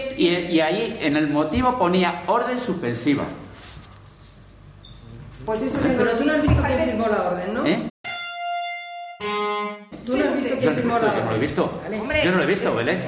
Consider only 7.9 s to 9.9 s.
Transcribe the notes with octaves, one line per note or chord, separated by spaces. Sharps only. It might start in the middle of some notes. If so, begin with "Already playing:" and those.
F5
G#3